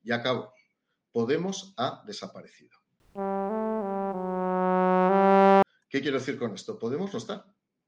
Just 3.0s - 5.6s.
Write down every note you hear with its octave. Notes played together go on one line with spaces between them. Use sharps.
G3
A3
G3
F#3
G3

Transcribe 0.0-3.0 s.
Y acabo. Podemos ha desaparecido.